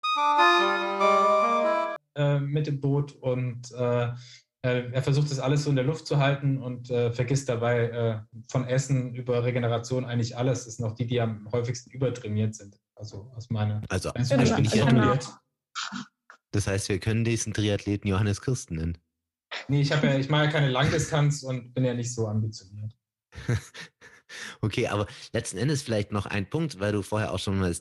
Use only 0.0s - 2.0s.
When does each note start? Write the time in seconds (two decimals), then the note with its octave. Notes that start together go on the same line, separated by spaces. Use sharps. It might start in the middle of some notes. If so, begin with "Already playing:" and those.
0.04 D#6
0.16 D4 D6
0.38 F4 D#6
0.59 G3
0.80 G3
1.00 G#3 D6
1.22 G#3
1.42 A#3
1.64 E4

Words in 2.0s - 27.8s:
äh, mit im Boot und äh, er versucht das alles so in der Luft zu halten und äh, vergisst dabei äh, von Essen über Regeneration eigentlich alles. Das sind auch die, die am häufigsten übertrainiert sind. Also aus meiner. Also bin ich ja Das heißt, wir können diesen Triathleten Johannes Kirsten nennen. Nee, ich habe ja, ich mache ja keine Langdistanz und bin ja nicht so ambitioniert. okay, aber letzten Endes vielleicht noch ein Punkt, weil du vorher auch schon mal das